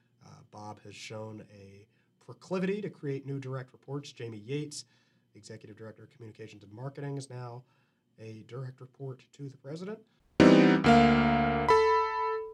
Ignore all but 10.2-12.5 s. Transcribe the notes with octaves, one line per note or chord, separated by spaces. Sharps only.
E3 G3 B3 C4 D#4
D2 A#3 F5
A4 B5